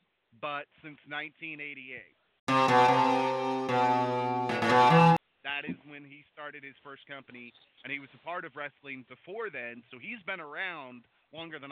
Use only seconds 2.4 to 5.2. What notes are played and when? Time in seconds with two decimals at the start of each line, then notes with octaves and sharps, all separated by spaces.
2.48 C3
2.68 B2
2.88 C3
3.69 B2
4.49 A2
4.62 A2
4.69 B2
4.90 E3